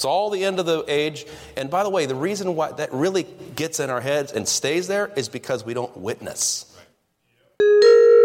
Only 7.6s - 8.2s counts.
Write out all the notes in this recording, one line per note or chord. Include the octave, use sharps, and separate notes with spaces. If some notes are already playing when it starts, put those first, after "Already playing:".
Already playing: G#4
A#4